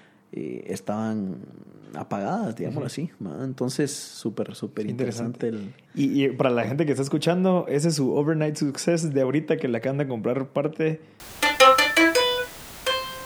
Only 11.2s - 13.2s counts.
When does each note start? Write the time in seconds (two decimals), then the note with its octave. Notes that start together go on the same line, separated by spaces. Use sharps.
11.43 D4
11.60 C4
11.78 D4
11.97 E4
12.15 B4
12.87 C5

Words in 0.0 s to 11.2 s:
eh, estaban apagadas, digámoslo así. Entonces, súper, súper interesante. El... Y, para la gente que está escuchando, ese es su overnight success de ahorita que le acaban de comprar parte